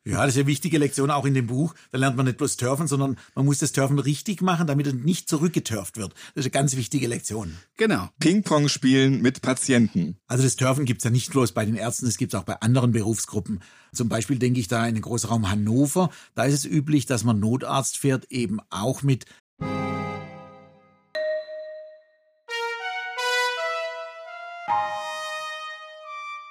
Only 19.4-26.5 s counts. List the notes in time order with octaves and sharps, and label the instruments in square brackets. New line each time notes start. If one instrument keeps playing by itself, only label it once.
[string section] G2 E4 G5 [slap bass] D#3 G3 G#3 [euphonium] C4 [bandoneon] G#4
[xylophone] D#5
[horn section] A#4
F#5
B4
E5
[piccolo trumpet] F5
[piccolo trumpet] D#5 [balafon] G#5 A#5 C6
[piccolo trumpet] D6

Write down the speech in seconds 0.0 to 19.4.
Ja, das ist eine wichtige Lektion auch in dem Buch. Da lernt man nicht bloß Turfen, sondern man muss das Turfen richtig machen, damit es nicht zurückgeturft wird. Das ist eine ganz wichtige Lektion. Genau. Ping-Pong spielen mit Patienten. Also das Turfen gibt's ja nicht bloß bei den Ärzten, es gibt's auch bei anderen Berufsgruppen. Zum Beispiel denke ich da in den Großraum Hannover. Da ist es üblich, dass man Notarzt fährt, eben auch mit